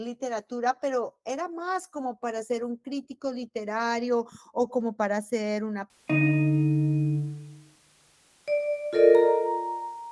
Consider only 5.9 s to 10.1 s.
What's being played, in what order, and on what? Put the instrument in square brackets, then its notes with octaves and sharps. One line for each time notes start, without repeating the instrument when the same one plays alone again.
[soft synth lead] D3 [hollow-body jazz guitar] D#4
[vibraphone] D5
F4 A4 A#4 D5 D#5
A#5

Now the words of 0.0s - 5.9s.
literatura, pero era más como para ser un crítico literario o como para ser una